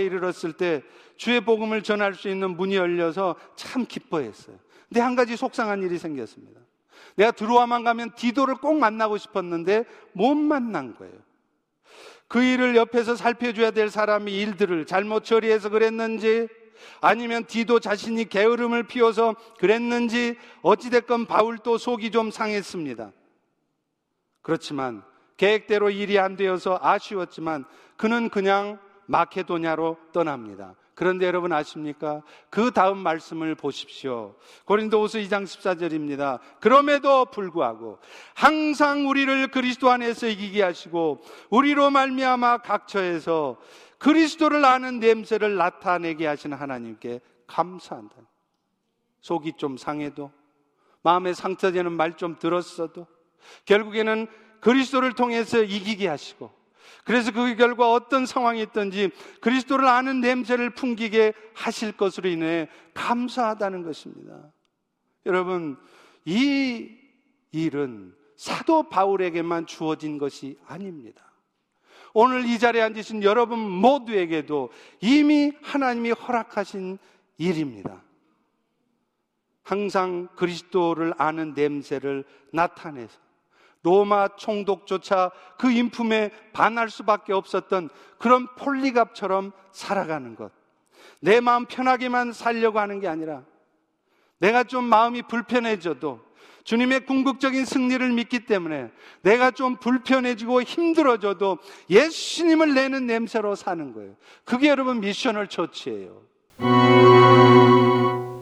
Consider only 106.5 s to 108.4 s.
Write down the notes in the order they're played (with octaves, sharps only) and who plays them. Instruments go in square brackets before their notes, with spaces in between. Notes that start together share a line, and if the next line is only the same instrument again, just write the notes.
[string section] B2 C4 F#4 B5 C#6